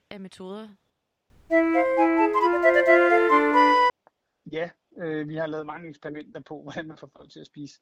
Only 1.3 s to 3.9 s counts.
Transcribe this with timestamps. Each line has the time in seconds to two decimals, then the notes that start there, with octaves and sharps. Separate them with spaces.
1.51 E4 E5
1.74 C5 F5
1.96 E4 G#5
2.18 G#4 A5
2.34 C6
2.41 F4 B5
2.52 D5
2.63 C5 E5
2.75 D5
2.86 F4 E5
3.09 A4 F5
3.31 D4 C6
3.53 B4 B5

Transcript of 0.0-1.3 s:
af metoder?